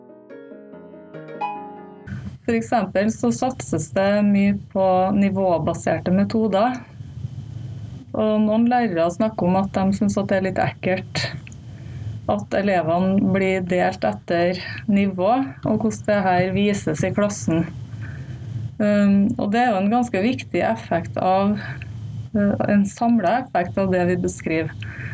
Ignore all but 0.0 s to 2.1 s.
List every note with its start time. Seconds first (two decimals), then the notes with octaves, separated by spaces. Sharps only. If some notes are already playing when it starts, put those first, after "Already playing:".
Already playing: B2 G#3 B3
0.09 D#4
0.30 C#3 A#4 C#5
0.51 G#3
0.72 F2
0.93 D#4
1.14 D#3 A#4 C#5
1.28 A#4 C#5
1.34 G#3
1.41 G#5 B5
1.55 F#2
1.76 F#2